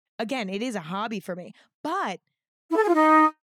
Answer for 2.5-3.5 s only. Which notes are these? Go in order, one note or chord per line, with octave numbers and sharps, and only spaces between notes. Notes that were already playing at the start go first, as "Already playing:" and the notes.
E4
A4
G#4
F4
D#4